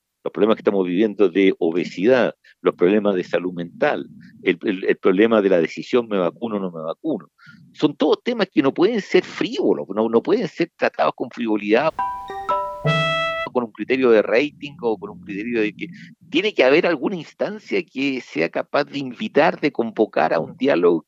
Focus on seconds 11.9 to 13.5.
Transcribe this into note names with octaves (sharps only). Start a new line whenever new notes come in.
G5 B5
G4 A#6
D5 B5 E6
F2 D3 D#3 E5